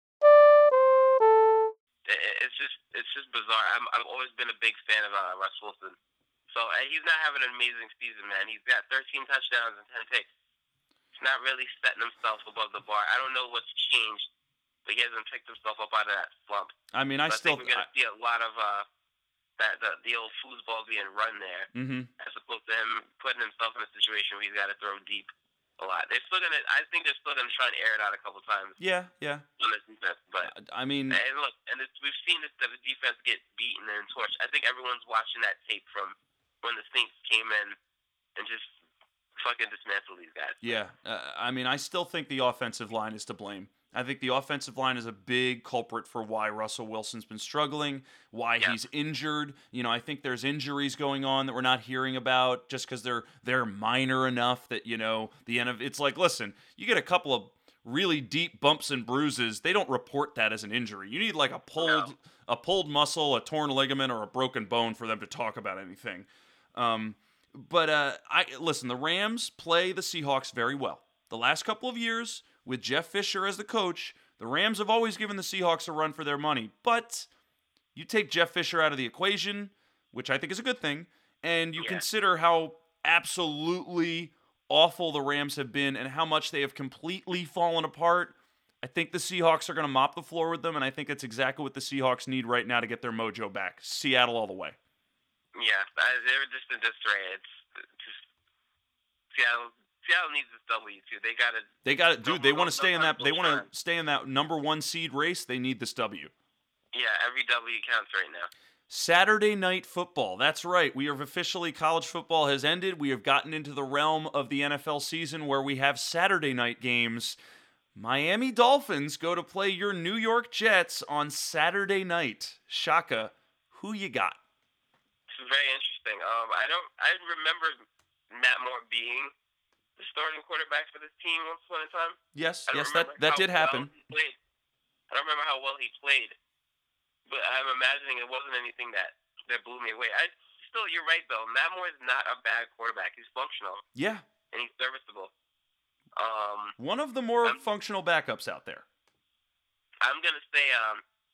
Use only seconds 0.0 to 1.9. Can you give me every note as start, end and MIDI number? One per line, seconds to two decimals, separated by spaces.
0.23 0.70 74
0.71 1.19 72
1.20 1.67 69